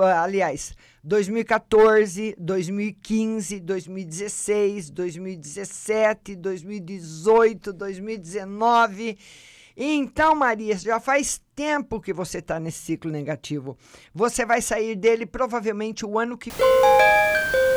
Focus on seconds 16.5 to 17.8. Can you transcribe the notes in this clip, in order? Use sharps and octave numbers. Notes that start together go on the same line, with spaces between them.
A#4 C5 C6
G#5
D#5 G#6 D7
G6
C5